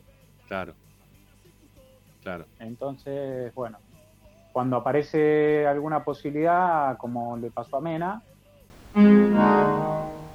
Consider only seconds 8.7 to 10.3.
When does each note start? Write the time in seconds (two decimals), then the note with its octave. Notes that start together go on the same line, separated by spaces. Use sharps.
8.95 F2 G#3
9.32 D3 G#3 A#3 D#4 F#4
9.70 D#3